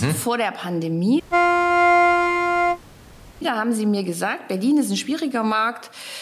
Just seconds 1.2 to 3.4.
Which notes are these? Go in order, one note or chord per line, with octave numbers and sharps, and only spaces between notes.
F4 F5